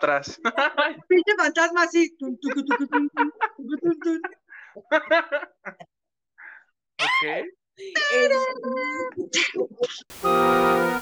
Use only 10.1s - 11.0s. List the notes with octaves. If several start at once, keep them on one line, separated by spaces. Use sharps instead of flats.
F3 B3 G4 A#4 D#6